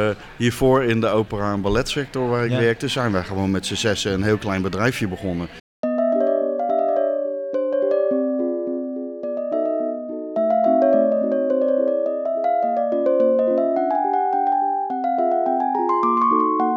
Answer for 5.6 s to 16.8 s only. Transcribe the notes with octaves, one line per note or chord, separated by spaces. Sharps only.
B3 D#5
E5
D4 G4 D#5
C#5
D5
B3
F5
D4 G4 E5
D#5
D5
D4 C#5
G4
D4 C5
C#5
G4
D5
C4
F4 G#4
C4
F4 G#4
B3 D5
D#5
D#4 F#4 A4 E5
D#5
B3
D#4 F#4 A4
A3 E5
F5
C4 D#4 F#4 E5
C#5
A3 D5
D#5
C4 D#4 F#4
C#5
C4 C5
D5
C#5
E4 G#4
D5
C4 D#5
E5
E4 G#4
F5
A#3 D#5
D5
C#4 F4 D5
C5
A#3 C5
D#5
C#4 F4
E5
D4 F#5
G#5
G5
G4
F#5
D4 G5
G5
G#5
G4
C4 F#5
F5
F4 G#4 E5
F#5
C4 G5
G#5
F4 G#4 A#5
C6
A#3 D6
C6
C#6
D#4 F#4 A4
C6
A#3 F#5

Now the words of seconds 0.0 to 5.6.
hiervoor in de opera- en balletsector waar ik Ja. werkte, zijn wij gewoon met z'n zessen een heel klein bedrijfje begonnen.